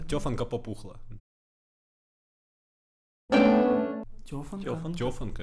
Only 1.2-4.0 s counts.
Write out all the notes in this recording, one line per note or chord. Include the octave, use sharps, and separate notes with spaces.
A3 B3 C#4 D4 G5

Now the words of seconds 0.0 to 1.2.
Тёфанка попухла.